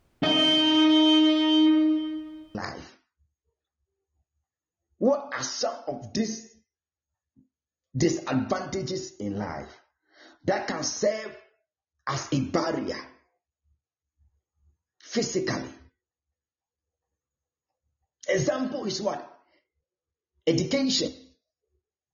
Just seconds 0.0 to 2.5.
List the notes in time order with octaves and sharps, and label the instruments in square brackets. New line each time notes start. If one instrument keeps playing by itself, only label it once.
[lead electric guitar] D#4 D#5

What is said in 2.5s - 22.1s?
life. What are some of these disadvantages in life that can serve as a barrier physically? Example is what? Education.